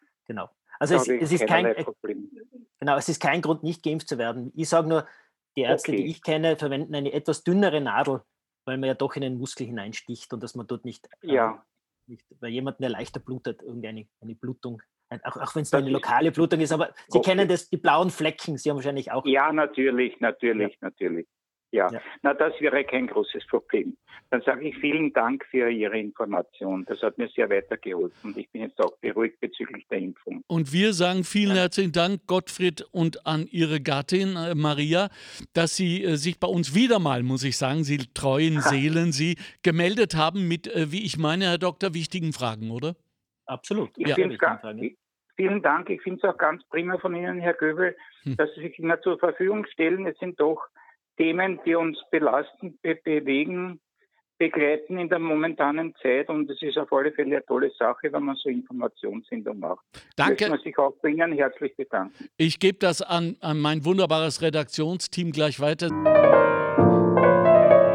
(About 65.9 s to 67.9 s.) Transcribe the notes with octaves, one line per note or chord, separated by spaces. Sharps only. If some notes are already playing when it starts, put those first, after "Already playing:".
Already playing: G2 D#3
D#5
D5
C#5
A#4 C5
A2 F3 A#3 D4
C5
B4 C#5
E5
D#5
D5
C#5 D#5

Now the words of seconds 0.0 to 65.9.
genau. Also es, es ist kein, Probleme. Genau, es ist kein Grund, nicht geimpft zu werden. Ich sage nur, die Ärzte, Okay. die ich kenne, verwenden eine etwas dünnere Nadel, weil man ja doch in den Muskel hineinsticht und dass man dort nicht, äh, Ja, nicht bei jemandem, der leichter blutet, irgendeine eine Blutung, auch, auch wenn es nur eine lokale Blutung ist, aber Sie Okay. kennen das, die blauen Flecken, Sie haben wahrscheinlich auch. ja, natürlich, natürlich, natürlich. Ja. Ja. na das wäre kein großes Problem. Dann sage ich vielen Dank für Ihre Information. Das hat mir sehr weitergeholfen und ich bin jetzt auch beruhigt bezüglich der Impfung. Und wir sagen vielen herzlichen Dank, Gottfried, und an Ihre Gattin äh, Maria, dass Sie äh, sich bei uns wieder mal, muss ich sagen, Sie treuen Seelen, Sie gemeldet haben mit, äh, wie ich meine, Herr Doktor, wichtigen Fragen, oder? Absolut. Ich Ja. finde es Wichtige ganz, Frage. vielen Dank. Ich finde es auch ganz prima von Ihnen, Herr Göbel, Hm. dass Sie sich immer zur Verfügung stellen. Es sind doch Themen, die uns belasten, be bewegen, begleiten in der momentanen Zeit. Und es ist auf alle Fälle eine tolle Sache, wenn man so Informationssendung macht. Danke. Möchte man sich auch bei Ihnen herzlich bedanken. Ich gebe das an, an mein wunderbares Redaktionsteam gleich weiter.